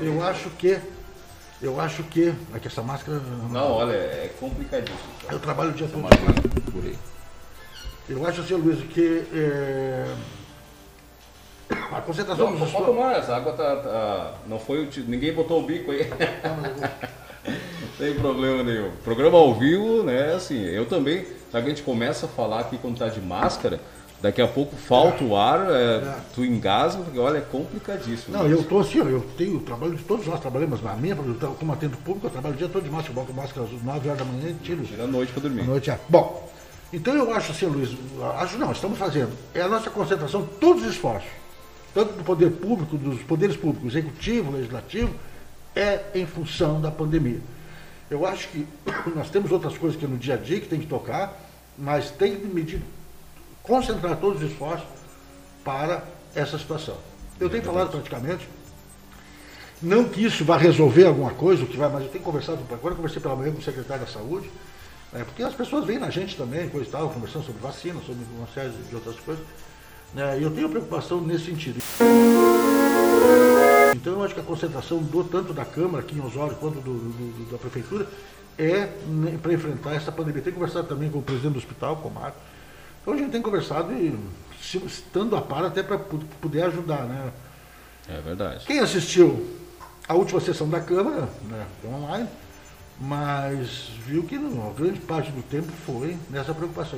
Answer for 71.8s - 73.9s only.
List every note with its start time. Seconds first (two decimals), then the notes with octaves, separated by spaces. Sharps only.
72.00 A#3 C#4 A#4
72.31 F4 A4
72.60 C#4
72.91 F4 A4
73.12 A#4
73.22 B3 D#4 B4
73.53 G#4 C#5 F5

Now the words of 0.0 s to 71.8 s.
Eu acho que. Eu acho que. É que essa máscara. Não, olha, é complicadíssimo. Eu trabalho o dia Essa todo. Eu acho assim, Luiz, que. é, a concentração Não, dos pode tomar, essa água tá, tá- Não foi Ninguém botou o bico aí. Não tem problema nenhum. Programa ao vivo, né? Assim, eu também. Sabe que a gente começa a falar aqui quando tá de máscara, daqui a pouco falta o ar, é, tu engasga, porque olha, é complicadíssimo. Não, eu estou assim, ó, eu tenho trabalho de todos nós trabalhamos na minha, eu como atendo público, eu trabalho o dia todo de máscara, eu boto máscara às 9 horas da manhã e tiro. Tira a noite para dormir. À noite, é. Bom, então eu acho assim, Luiz, acho não, estamos fazendo. É a nossa concentração, todos os esforços, tanto do poder público, dos poderes públicos, executivo, legislativo, é em função da pandemia. Eu acho que nós temos outras coisas que no dia a dia que tem que tocar, mas tem que medir, concentrar todos os esforços para essa situação. Eu tenho falado praticamente, não que isso vá resolver alguma coisa, o que vai, mas eu tenho conversado, agora conversei pela manhã com o secretário da Saúde, né, porque as pessoas vêm na gente também, coisa e tal, conversando sobre vacina, sobre uma série de outras coisas. né, e eu tenho preocupação nesse sentido.